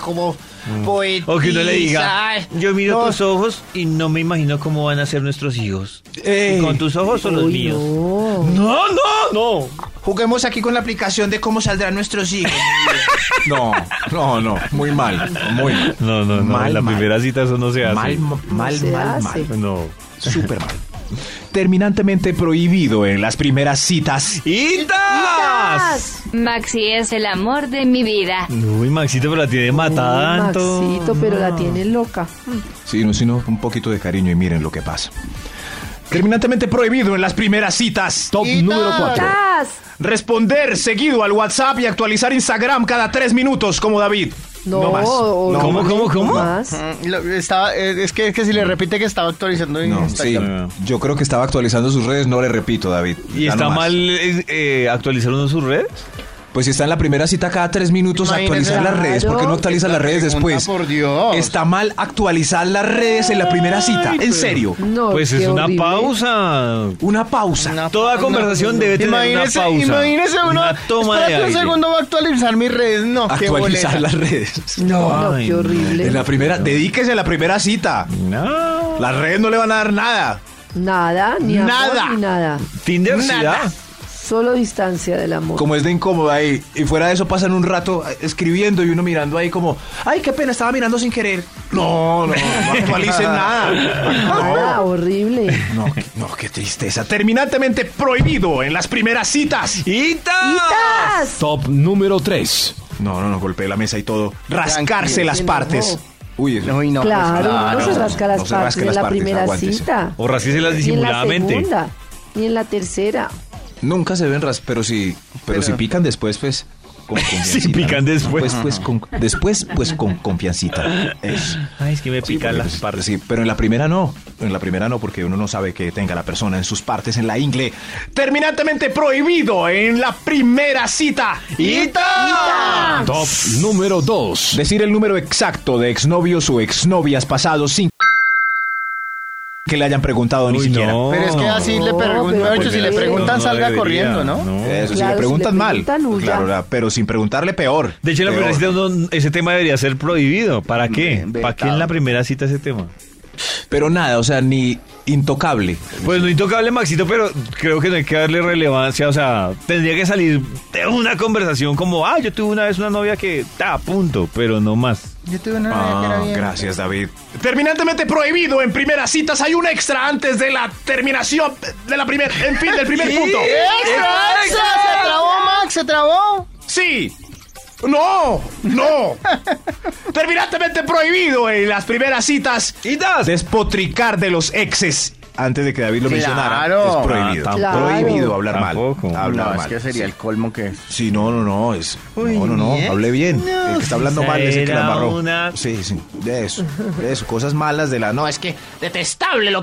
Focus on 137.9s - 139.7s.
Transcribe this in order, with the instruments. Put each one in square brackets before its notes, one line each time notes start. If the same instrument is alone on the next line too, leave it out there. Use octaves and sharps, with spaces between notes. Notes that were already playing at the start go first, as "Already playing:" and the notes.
[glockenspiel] E6 G6 C7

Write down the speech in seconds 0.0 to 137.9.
como poetisa. O que uno le diga, Ay, yo miro no, tus ojos y no me imagino cómo van a ser nuestros hijos. Ey. ¿Y con tus ojos o los Uy, míos? no. No, no, no. Juguemos aquí con la aplicación de cómo saldrán nuestros hijos. No, no, no. Muy mal. Muy mal. No, no, no. Mal, en la mal. primera cita eso no se hace. Mal, mal, mal, mal. No. Súper mal. Terminantemente prohibido en las primeras citas. ¡Citas! Maxi es el amor de mi vida. Uy, Maxito, pero la tiene matada. Tanto. Maxito, pero la tiene loca. Sí, no, sino un poquito de cariño y miren lo que pasa. Terminantemente prohibido en las primeras citas. Top número 4. ¡Tas! Responder seguido al WhatsApp y actualizar Instagram cada tres minutos como David. No, más. No ¿Cómo, no cómo, cómo? más. Mm, Estaba, eh, es, que, es que si le repite que estaba actualizando en No, sí. Instagram. Yo creo que estaba actualizando sus redes, no le repito, David. ¿Y está no más. mal eh, eh, actualizar uno sus redes? Pues si está en la primera cita cada tres minutos, Imagínese. actualizar las redes. ¿Por qué no actualiza las redes después? por Dios. Está mal actualizar las redes en la primera cita. En serio. No, Pues es una horrible. pausa. Una pausa. Una Toda conversación una- debe tener imagínese, una pausa. Imagínese uno. Una toma de espérate un aire. segundo, voy a actualizar mis redes. No, Actualizar las redes. No, Ay, qué horrible. En la primera, dedíquese a la primera cita. No. Las redes no le van a dar nada. Nada, ni amor, Nada. ni nada. Tinder sí Nada. Solo distancia del amor. Como es de incómodo ahí. Y fuera de eso pasan un rato eh, escribiendo y uno mirando ahí como, ay, qué pena, estaba mirando sin querer. No, no, no actualicen nada. Nada, horrible. No, no, qué tristeza. Terminantemente prohibido en las primeras citas. ¡Quitas! Top número 3. No, no, no, golpeé la mesa y todo. Rascarse Tranquilo, las partes. Uy, eso. Uy, no, pues, claro, claro. no se rasca las no partes en las la partes, primera aguántese. cita. O rasquíselas Ni en la disimuladamente. segunda, ni en la tercera. Nunca se ven ras, pero si, pero, Pero- si pican después, pues con confiancita. Si pican después. Pues, pues, con, después, pues con confiancita. Eso. Ay, es que me Sí, pican porque, las pues, partes. sí, pero en la primera no. En la primera no, porque uno no sabe que tenga la persona en sus partes en la ingle. Terminantemente prohibido en la primera cita. Top número 2. Decir el número exacto de exnovios o exnovias pasados sin